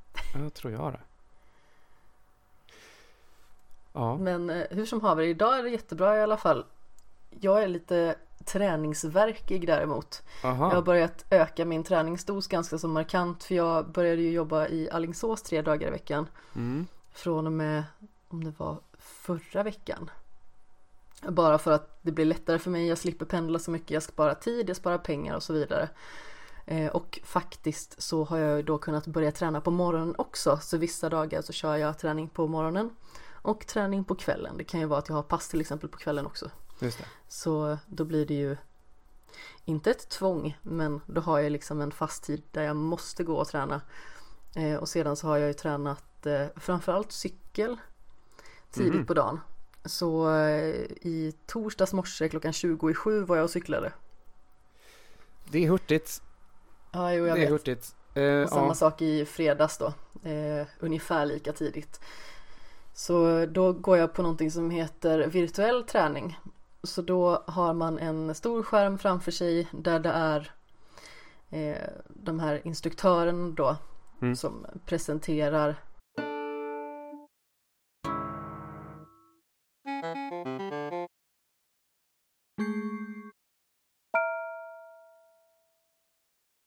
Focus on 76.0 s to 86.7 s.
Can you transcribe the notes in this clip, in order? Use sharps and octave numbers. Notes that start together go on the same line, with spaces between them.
D4 A4
C#2 G#2 D#3 G#3 C#4 E4 C#6 E6
C#4
E3
C#4
F3
C3
G3
D3
F3
G#3 A3 G#4 C#6 G6 C7
E5 A#5 F6 D7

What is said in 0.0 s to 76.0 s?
Ja, tror jag det. Ja. Men eh, hur som haver, idag är det jättebra i alla fall. Jag är lite träningsverkig däremot. Jag har Aha. börjat öka min träningsdos ganska så markant för jag började ju jobba i Alingsås tre dagar i veckan. Mm. Från och med, om det var förra veckan. Bara för att det blir lättare för mig, jag slipper pendla så mycket, jag sparar tid, jag sparar pengar och så vidare. Eh, och faktiskt så har jag då kunnat börja träna på morgonen också. Så vissa dagar så kör jag träning på morgonen och träning på kvällen. Det kan ju vara att jag har pass till exempel på kvällen också. Just det. Så då blir det ju inte ett tvång, men då har jag liksom en fast tid där jag måste gå och träna. Eh, och sedan så har jag ju tränat eh, framförallt cykel tidigt Mhm. på dagen. Så eh, i torsdags morse klockan 20 i sju var jag och cyklade. Det är hurtigt. Ja, jo, jag det är vet. hurtigt. Eh, Och samma ja. sak i fredags då. Eh, ungefär lika tidigt. Så då går jag på någonting som heter virtuell träning. Så då har man en stor skärm framför sig där det är eh, de här instruktören då Mm. som presenterar